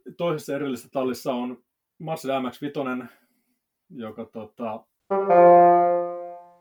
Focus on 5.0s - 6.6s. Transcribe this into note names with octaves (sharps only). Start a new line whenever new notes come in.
G3
F3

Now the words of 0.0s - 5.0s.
toisessa erillisessä tallissa on Mazda MX-5, joka tota,